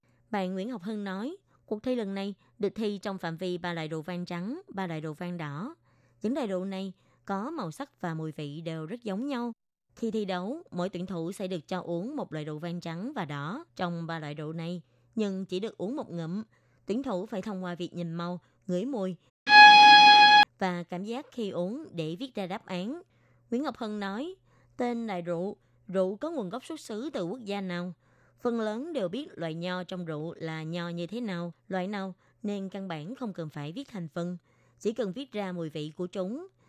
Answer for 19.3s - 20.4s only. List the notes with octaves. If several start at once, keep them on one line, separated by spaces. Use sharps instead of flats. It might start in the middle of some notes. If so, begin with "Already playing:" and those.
G#5